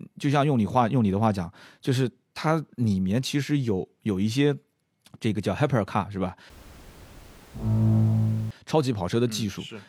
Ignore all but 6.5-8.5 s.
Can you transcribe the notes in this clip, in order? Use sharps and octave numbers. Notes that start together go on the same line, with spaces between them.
A1 A2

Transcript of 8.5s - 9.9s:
超级跑车的技术，